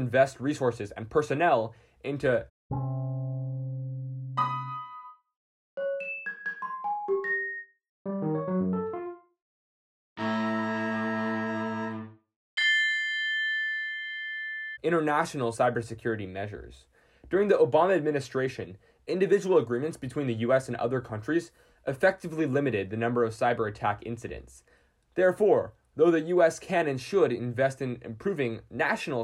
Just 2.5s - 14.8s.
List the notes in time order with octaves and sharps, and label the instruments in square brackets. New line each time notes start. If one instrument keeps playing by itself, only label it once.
[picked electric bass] C3 C#4
[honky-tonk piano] B5 D#6
[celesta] C#5
E7
G#6
G#6
C6
G#5
G4
A#6
[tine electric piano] G3
D#3
C#5
F#3
F#2
A4
F4
[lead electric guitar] A2 [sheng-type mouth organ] E4 A#5
[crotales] A6 C7 G7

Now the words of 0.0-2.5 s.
invest resources and personnel into